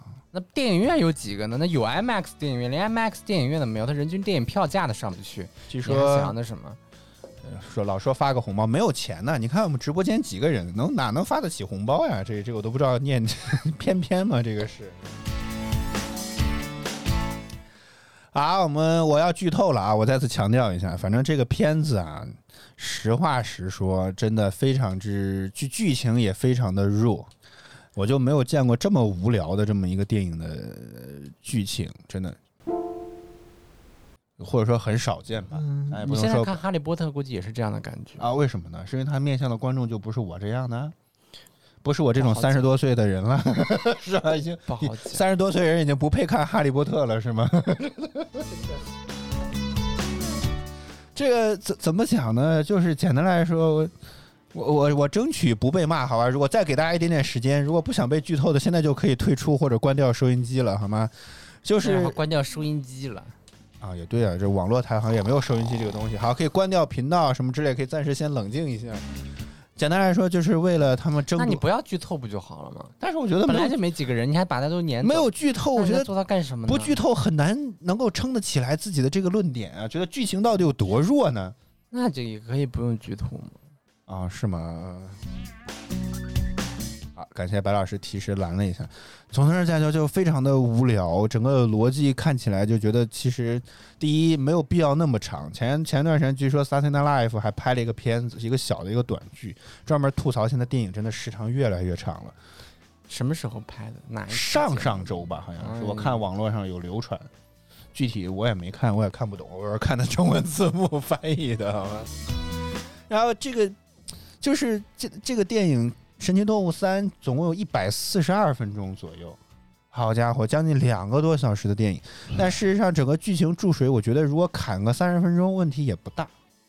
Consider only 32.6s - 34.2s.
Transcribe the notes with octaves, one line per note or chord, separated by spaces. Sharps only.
E4 F4 A4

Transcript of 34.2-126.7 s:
或者说很少见吧。哎，不能说你现在看《哈利波特》，估计也是这样的感觉。啊，为什么呢？是因为他面向的观众就不是我这样的，不是我这种三十多岁的人了，是吧？已经不好讲三十多岁人已经不配看《哈利波特》了，是吗？这个怎怎么讲呢？就是简单来说，我我我我争取不被骂，好吧？如果再给大家一点点时间，如果不想被剧透的，现在就可以退出或者关掉收音机了，好吗？就是关掉收音机了。啊，也对啊，这网络台好像也没有收音机这个东西，好，可以关掉频道什么之类，可以暂时先冷静一下。简单来说，就是为了他们争。那你不要剧透不就好了吗？但是我觉得本来就没几个人，你还把他都撵没有剧透，我觉得那你在做它干什么呢？不剧透很难能够撑得起来自己的这个论点啊。觉得剧情到底有多弱呢？那这也可以不用剧透吗？啊，是吗？好，感谢白老师提示拦了一下。总的来讲就非常的无聊，整个逻辑看起来就觉得其实第一没有必要那么长。前前段时间据说 Saturday Night Live 还拍了一个片子，一个小的一个短剧，专门吐槽现在电影真的时长越来越长了。什么时候拍的？哪一上上周吧，好像是哎我看网络上有流传，具体我也没看，我也看不懂，我是看的中文字幕 翻译的？然后这个就是这这个电影《神奇动物三》总共有一百四十二分钟左右，好家伙，将近两个多小时的电影。但事实上，整个剧情注水，我觉得如果砍个三十分钟，问题也不大。